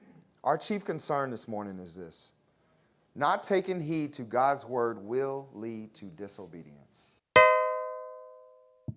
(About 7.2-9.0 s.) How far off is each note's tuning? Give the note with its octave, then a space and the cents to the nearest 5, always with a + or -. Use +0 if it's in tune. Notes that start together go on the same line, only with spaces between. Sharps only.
C5 -40 D#5 +0